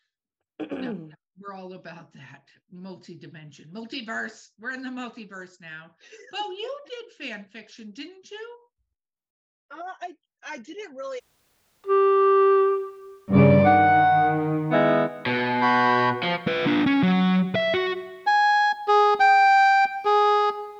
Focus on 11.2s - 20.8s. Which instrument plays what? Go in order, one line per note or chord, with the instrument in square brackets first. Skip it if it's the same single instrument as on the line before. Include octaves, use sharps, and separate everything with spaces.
[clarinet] G4
[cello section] G2 C#3 D5
[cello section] D#3 [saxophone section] F#5
[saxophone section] G#3 B3 E4
[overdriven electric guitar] B2
[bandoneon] F#4 B5 G6
[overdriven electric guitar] F3
[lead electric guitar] F4 B4
D4 F4
C#4
F#3
E5
F#4
[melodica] G#5
G#4
G5
G#4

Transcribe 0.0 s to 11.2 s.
No, we're all about that multi-dimension multiverse. We're in the multiverse now. Oh you did fan fiction didn't you? Uh, i i didn't really.